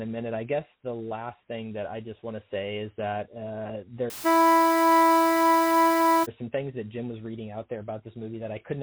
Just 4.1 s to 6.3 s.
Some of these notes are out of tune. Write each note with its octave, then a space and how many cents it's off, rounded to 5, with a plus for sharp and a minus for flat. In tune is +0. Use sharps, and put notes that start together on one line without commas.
E4 +0 B5 -5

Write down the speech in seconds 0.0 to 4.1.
a minute. I guess the last thing that I just want to say is that uh, there